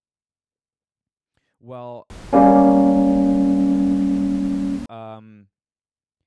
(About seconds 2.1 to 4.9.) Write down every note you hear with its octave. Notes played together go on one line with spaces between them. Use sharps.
G3 A#3 C#4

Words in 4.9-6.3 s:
um,